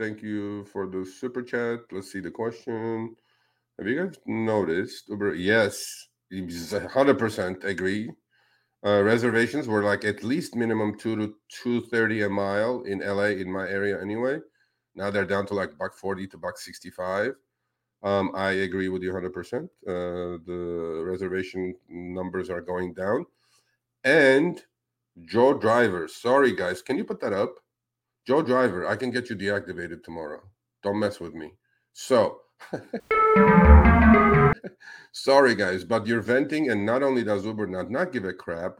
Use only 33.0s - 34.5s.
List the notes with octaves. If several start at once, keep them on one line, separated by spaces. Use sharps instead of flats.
A4
G3
F3
D2
A#3
A3
G#4
D3